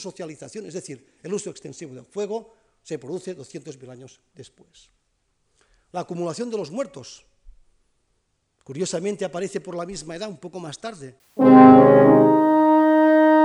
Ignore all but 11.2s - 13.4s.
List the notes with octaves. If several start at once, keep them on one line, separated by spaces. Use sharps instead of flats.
C3 D#3 G#3 C4
C#4
D#4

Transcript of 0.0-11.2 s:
socialización, es decir, el uso extensivo del fuego, se produce 200.000 años después. La acumulación de los muertos, curiosamente aparece por la misma edad, un poco más tarde,